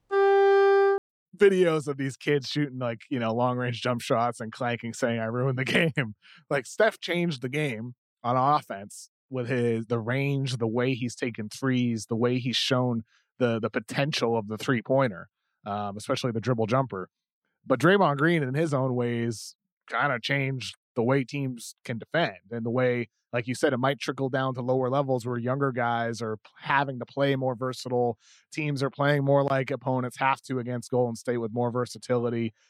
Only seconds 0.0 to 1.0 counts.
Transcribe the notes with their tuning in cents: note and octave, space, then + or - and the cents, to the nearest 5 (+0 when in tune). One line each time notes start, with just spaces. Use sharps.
G4 +15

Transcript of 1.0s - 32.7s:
videos of these kids shooting like, you know, long range jump shots and clanking saying I ruined the game. like Steph changed the game on offense with his the range, the way he's taken threes, the way he's shown the the potential of the three pointer, um, especially the dribble jumper. But Draymond Green, in his own ways, kind of changed the way teams can defend and the way, like you said, it might trickle down to lower levels where younger guys are having to play more versatile. Teams are playing more like opponents have to against Golden State with more versatility.